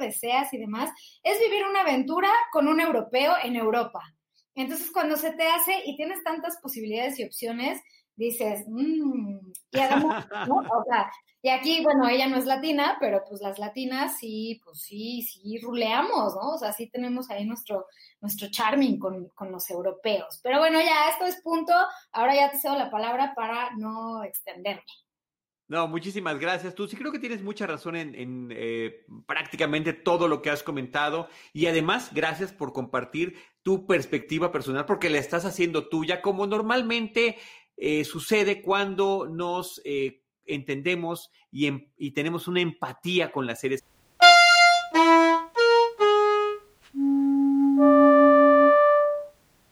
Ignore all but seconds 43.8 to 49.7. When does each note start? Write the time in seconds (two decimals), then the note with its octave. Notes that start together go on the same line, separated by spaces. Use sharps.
44.23 F5
44.94 E4
45.57 A#4
46.00 G#4
46.95 C#4
47.80 D5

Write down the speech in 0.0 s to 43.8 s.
deseas y demás, es vivir una aventura con un europeo en Europa. Entonces, cuando se te hace y tienes tantas posibilidades y opciones, dices, mmm, y además, ¿no? O sea, y aquí, bueno, ella no es latina, pero pues las latinas sí, pues sí, sí ruleamos, ¿no? O sea, sí tenemos ahí nuestro, nuestro charming con, con los europeos. Pero bueno, ya, esto es punto. Ahora ya te cedo la palabra para no extenderme. No, muchísimas gracias. Tú sí creo que tienes mucha razón en, eh, prácticamente todo lo que has comentado y además gracias por compartir tu perspectiva personal porque la estás haciendo tuya como normalmente eh, sucede cuando nos eh, entendemos y, em, y, tenemos una empatía con las series